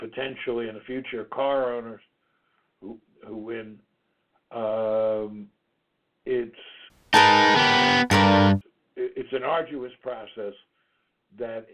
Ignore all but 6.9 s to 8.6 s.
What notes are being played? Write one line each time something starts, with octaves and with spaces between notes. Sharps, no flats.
D#4 G#4 A#4 B4 A5
B3 G4
G2 A4 A#4 D5